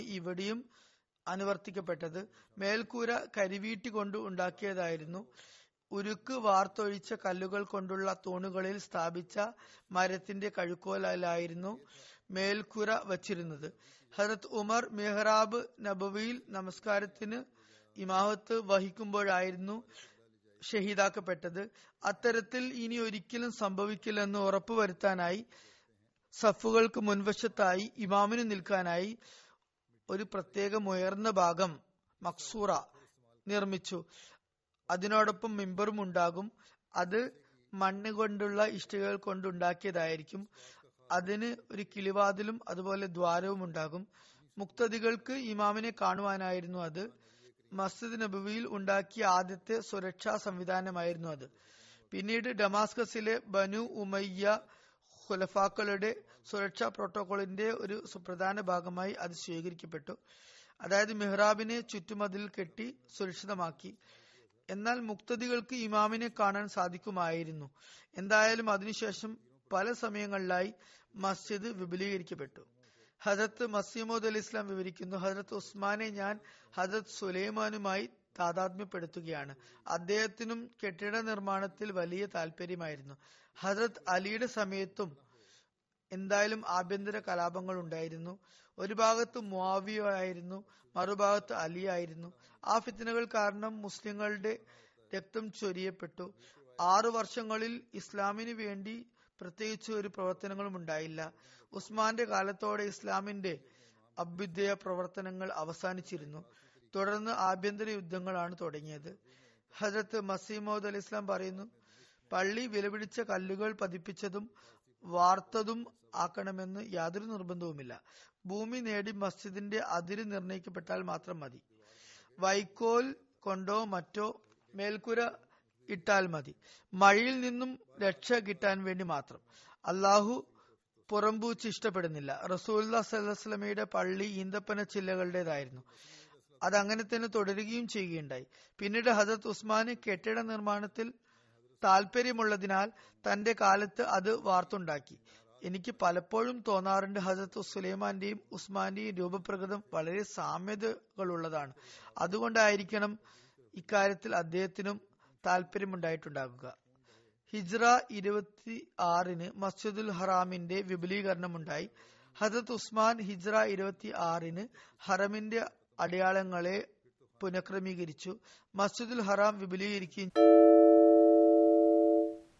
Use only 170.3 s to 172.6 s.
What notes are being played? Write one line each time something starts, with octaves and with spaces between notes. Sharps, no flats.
E4 A4 D5 F5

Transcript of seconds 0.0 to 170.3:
ഇവിടെയും അനുവർത്തിക്കപ്പെട്ടത്. മേൽക്കൂര കരിവീട്ടി കൊണ്ട് ഉണ്ടാക്കിയതായിരുന്നു. ഉരുക്ക് വാർത്തൊഴിച്ച കല്ലുകൾ കൊണ്ടുള്ള തൂണുകളിൽ സ്ഥാപിച്ച മരത്തിന്റെ കഴുക്കോലായിരുന്നു മേൽക്കുര വച്ചിരുന്നത്. ഹരത് ഉമർ മെഹ്റാബ് നബവിയിൽ നമസ്കാരത്തിന് ഇമാഹത്ത് വഹിക്കുമ്പോഴായിരുന്നു ഷഹീദാക്കപ്പെട്ടത്. അത്തരത്തിൽ ഇനി ഒരിക്കലും സംഭവിക്കില്ലെന്ന് ഉറപ്പുവരുത്താനായി സഫുകൾക്ക് മുൻവശത്തായി ഇമാമിന് നിൽക്കാനായി ഒരു പ്രത്യേകം ഉയർന്ന ഭാഗം മക്സൂറ നിർമ്മിച്ചു. അതിനോടൊപ്പം മിമ്പറും ഉണ്ടാകും. അത് മണ്ണ് കൊണ്ടുള്ള ഇഷ്ടികകൾ കൊണ്ടുണ്ടാക്കിയതായിരിക്കും. അതിന് ഒരു കിളിവാതിലും അതുപോലെ ദ്വാരവും ഉണ്ടാകും. മുക്തതികൾക്ക് ഇമാമിനെ കാണുവാനായിരുന്നു അത്. മസ്ജിദ് നബുവിയിൽ ഉണ്ടാക്കിയ ആദ്യത്തെ സുരക്ഷാ സംവിധാനമായിരുന്നു അത്. പിന്നീട് ഡമാസ്കസിലെ ബനു ഉമയ്യ ഖുലഫാക്കളുടെ സുരക്ഷാ പ്രോട്ടോകോളിന്റെ ഒരു സുപ്രധാന ഭാഗമായി അത് സ്വീകരിക്കപ്പെട്ടു. അതായത് മെഹ്റാബിനെ ചുറ്റുമതിൽ കെട്ടി സുരക്ഷിതമാക്കി. എന്നാൽ മുക്തതികൾക്ക് ഇമാമിനെ കാണാൻ സാധിക്കുമായിരുന്നു. എന്തായാലും അതിനുശേഷം പല സമയങ്ങളിലായി മസ്ജിദ് വിപുലീകരിക്കപ്പെട്ടു. ഹജരത്ത് മസീമോദ് അലി ഇസ്ലാം വിവരിക്കുന്നു ഹജരത്ത് ഉസ്മാനെ ഞാൻ ഹജരത്ത് സുലൈമാനുമായി താതാത്മ്യപ്പെടുത്തുകയാണ്. അദ്ദേഹത്തിനും കെട്ടിട നിർമ്മാണത്തിൽ വലിയ താല്പര്യമായിരുന്നു ഹജരത് അലിയുടെ സമയത്തും എന്തായാലും ആഭ്യന്തര കലാപങ്ങൾ ഉണ്ടായിരുന്നു. ഒരു ഭാഗത്ത് മുവാവിയ ആയിരുന്നു മറുഭാഗത്ത് അലി ആയിരുന്നു. ആ ഫിത്തനകൾ കാരണം മുസ്ലിങ്ങളുടെ രക്തം ചൊരിയപ്പെട്ടു. ആറു വർഷങ്ങളിൽ ഇസ്ലാമിന് വേണ്ടി പ്രത്യേകിച്ച് ഒരു പ്രവർത്തനങ്ങളും ഉണ്ടായില്ല. ഉസ്മാന്റെ കാലത്തോടെ ഇസ്ലാമിന്റെ അഭ്യുദയ പ്രവർത്തനങ്ങൾ അവസാനിച്ചിരുന്നു. തുടർന്ന് ആഭ്യന്തര യുദ്ധങ്ങളാണ് തുടങ്ങിയത്. ഹജരത്ത് മസീമോദ് അലി ഇസ്ലാം പറയുന്നു പള്ളി വിലപിടിച്ച കല്ലുകൾ പതിപ്പിച്ചതും വാർത്തതും ആക്കണമെന്ന് യാതൊരു നിർബന്ധവുമില്ല. ഭൂമി നേടി മസ്ജിദിന്റെ അതിര് നിർണയിക്കപ്പെട്ടാൽ മാത്രം മതി. വൈക്കോൽ കൊണ്ടോ മറ്റോ മേൽക്കുര ഇട്ടാൽ മതി. മഴയിൽ നിന്നും രക്ഷ കിട്ടാൻ വേണ്ടി മാത്രം. അള്ളാഹു പുറംപൂച്ച് ഇഷ്ടപ്പെടുന്നില്ല. റസൂല്ലാ സല്ലാസ്ലമയുടെ പള്ളി ഈന്തപ്പന ചില്ലകളുടേതായിരുന്നു. അത് അങ്ങനെ തന്നെ തുടരുകയും ചെയ്യുകയുണ്ടായി. പിന്നീട് ഹജത് ഉസ്മാന് കെട്ടിട നിർമ്മാണത്തിൽ താല്പര്യമുള്ളതിനാൽ തന്റെ കാലത്ത് അത് വാർത്തുണ്ടാക്കി. എനിക്ക് പലപ്പോഴും തോന്നാറുണ്ട് ഹസത്ത് സുലൈമാന്റെയും ഉസ്മാന്റെയും രൂപപ്രകൃതം വളരെ സാമ്യതകളുള്ളതാണ്. അതുകൊണ്ടായിരിക്കണം ഇക്കാര്യത്തിൽ അദ്ദേഹത്തിനും താല്പര്യമുണ്ടായിട്ടുണ്ടാകുക ഹിജ്റ ഇരുപത്തി ആറിന് മസ്ജിദുൽ ഹറാമിന്റെ വിപുലീകരണമുണ്ടായി. ഹജത് ഉസ്മാൻ ഹിജ്റ ഇരുപത്തി ആറിന് ഹറമിന്റെ അടയാളങ്ങളെ പുനഃക്രമീകരിച്ചു. മസ്ജിദുൽ ഹറാം വിപുലീകരിക്കുകയും